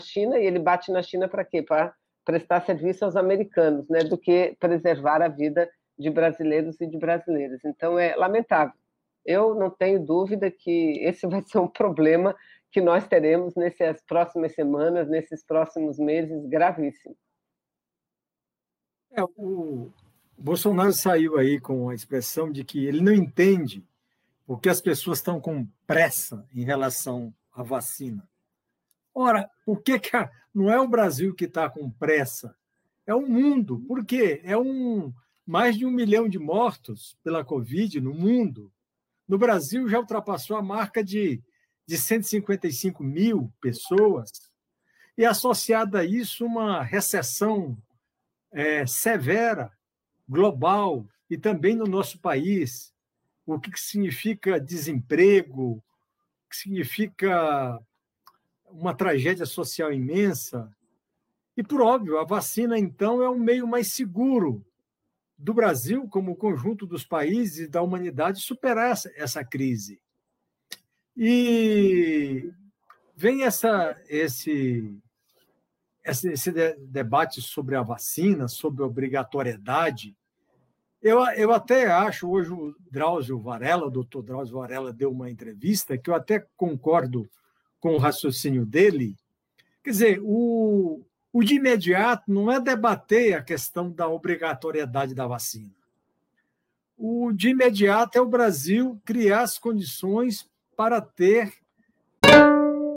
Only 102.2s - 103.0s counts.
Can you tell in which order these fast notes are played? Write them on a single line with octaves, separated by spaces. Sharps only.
C#5 D5 D4